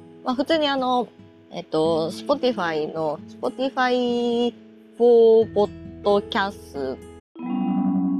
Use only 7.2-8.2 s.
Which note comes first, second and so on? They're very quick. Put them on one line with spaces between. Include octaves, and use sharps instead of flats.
E4 B3 F#3 G3 C#4